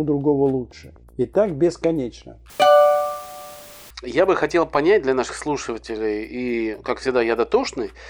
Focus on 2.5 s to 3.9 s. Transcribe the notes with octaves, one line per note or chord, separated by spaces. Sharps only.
D5 F#5